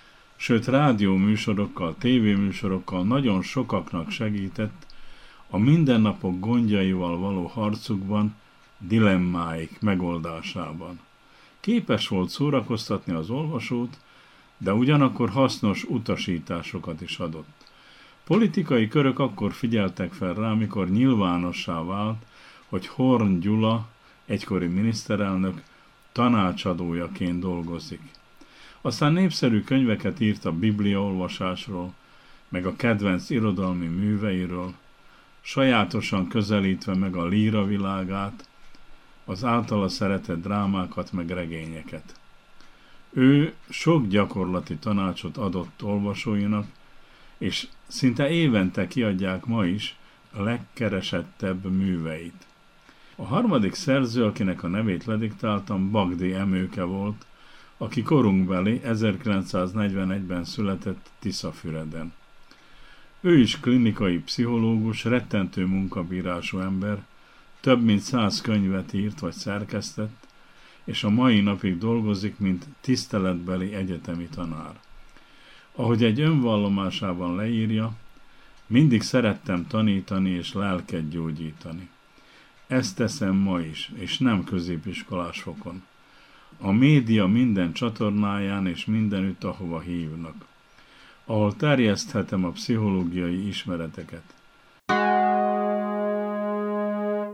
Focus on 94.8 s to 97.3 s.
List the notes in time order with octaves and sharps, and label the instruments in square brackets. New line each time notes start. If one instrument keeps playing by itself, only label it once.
[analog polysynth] G#3 [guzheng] F#4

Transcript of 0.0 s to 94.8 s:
sőt rádióműsorokkal, tévéműsorokkal nagyon sokaknak segített a mindennapok gondjaival való harcukban, dilemmáik megoldásában. Képes volt szórakoztatni az olvasót, de ugyanakkor hasznos utasításokat is adott. Politikai körök akkor figyeltek fel rá, mikor nyilvánossá vált, hogy Horn Gyula egykori miniszterelnök, tanácsadójaként dolgozik. Aztán népszerű könyveket írt a Biblia olvasásról, meg a kedvenc irodalmi műveiről, sajátosan közelítve meg a líra világát, az általa szeretett drámákat meg regényeket. Ő sok gyakorlati tanácsot adott olvasóinak, és szinte évente kiadják ma is a legkeresettebb műveit. A harmadik szerző, akinek a nevét lediktáltam, Bagdi Emőke volt, aki korunkbeli 1941-ben született Tiszafüreden. Ő is klinikai pszichológus, rettentő munkabírású ember, több mint száz könyvet írt vagy szerkesztett, és a mai napig dolgozik, mint tiszteletbeli egyetemi tanár. Ahogy egy önvallomásában leírja, mindig szerettem tanítani és lelket gyógyítani. Ezt teszem ma is, és nem középiskolás fokon. A média minden csatornáján és mindenütt, ahova hívnak. Ahol terjeszthetem a pszichológiai ismereteket.